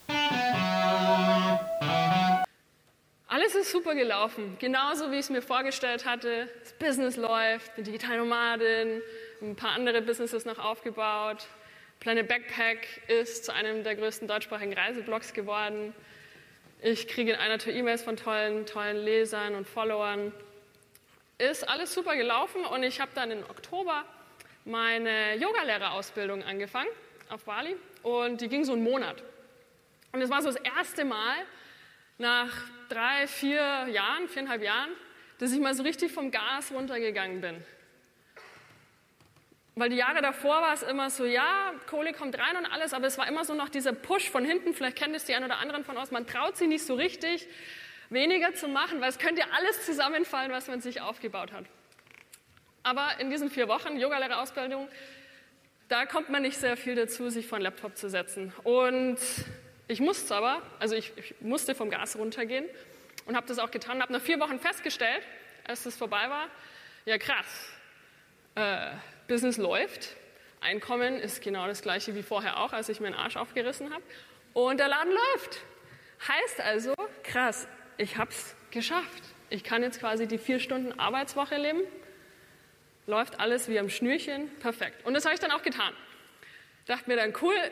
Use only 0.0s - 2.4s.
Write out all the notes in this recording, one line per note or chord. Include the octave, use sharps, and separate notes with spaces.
D4
B3
F#3 E5
D3
E3 F#5
F#3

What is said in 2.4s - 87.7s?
alles ist super gelaufen, genauso wie ich es mir vorgestellt hatte. Das Business läuft, bin digitale Nomadin, ein paar andere Businesses noch aufgebaut. Planet Backpack ist zu einem der größten deutschsprachigen Reiseblogs geworden. Ich kriege in einer Tour E-Mails von tollen, tollen Lesern und Followern. Ist alles super gelaufen und ich habe dann im Oktober meine Yogalehrerausbildung angefangen auf Bali und die ging so einen Monat. Und es war so das erste Mal nach drei, vier Jahren, viereinhalb Jahren, dass ich mal so richtig vom Gas runtergegangen bin. Weil die Jahre davor war es immer so, ja, Kohle kommt rein und alles, aber es war immer so noch dieser Push von hinten, vielleicht kennt es die einen oder anderen von uns, man traut sich nicht so richtig, weniger zu machen, weil es könnte alles zusammenfallen, was man sich aufgebaut hat. Aber in diesen vier Wochen Yogalehrerausbildung, da kommt man nicht sehr viel dazu, sich vor den Laptop zu setzen. Und ich musste aber, also ich, ich musste vom Gas runtergehen und habe das auch getan. Habe nach vier Wochen festgestellt, als es vorbei war, ja krass, äh, Business läuft, Einkommen ist genau das gleiche wie vorher auch, als ich meinen Arsch aufgerissen habe. Und der Laden läuft. Heißt also, krass, ich habe es geschafft. Ich kann jetzt quasi die vier Stunden Arbeitswoche leben. Läuft alles wie am Schnürchen, perfekt. Und das habe ich dann auch getan. Dachte mir dann, cool,